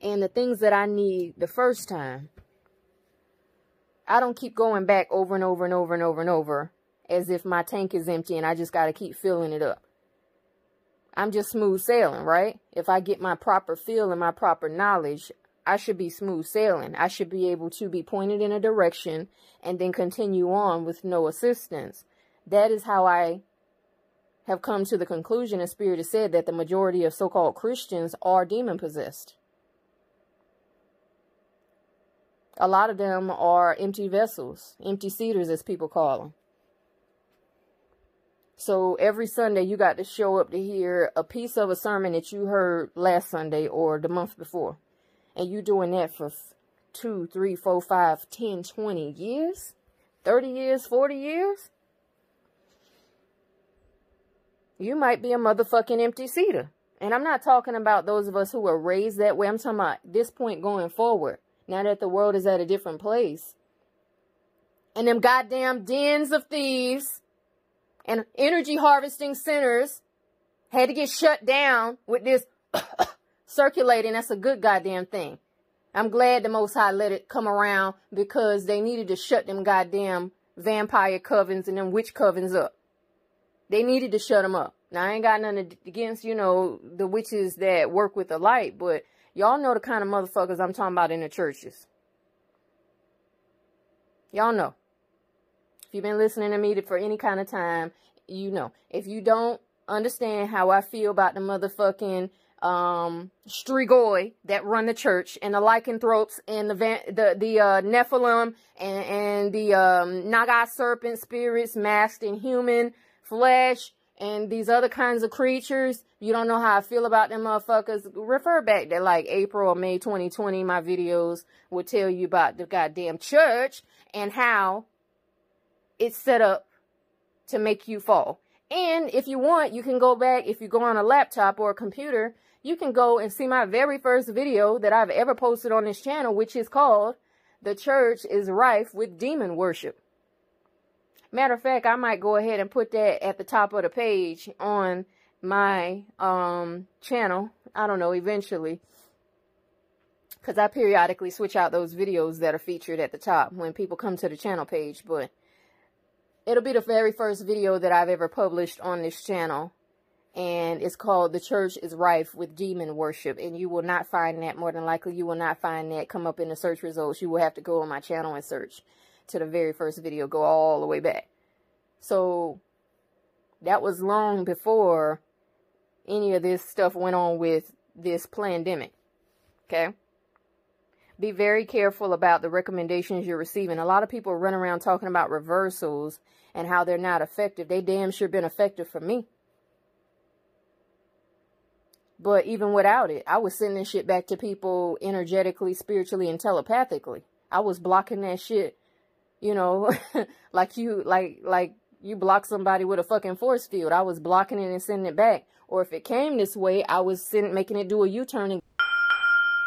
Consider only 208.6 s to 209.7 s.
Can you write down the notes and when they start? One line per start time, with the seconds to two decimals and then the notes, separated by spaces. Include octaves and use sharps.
208.79 F6
209.10 F6